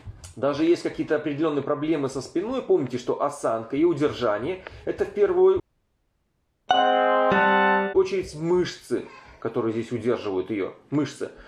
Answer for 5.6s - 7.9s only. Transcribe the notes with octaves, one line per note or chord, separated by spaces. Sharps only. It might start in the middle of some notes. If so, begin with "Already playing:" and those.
G#3 C4 F#5
G3 C4 F#5 A5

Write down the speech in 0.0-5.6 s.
даже есть какие-то определенные проблемы со спиной, помните, что осанка и удержание– это в первую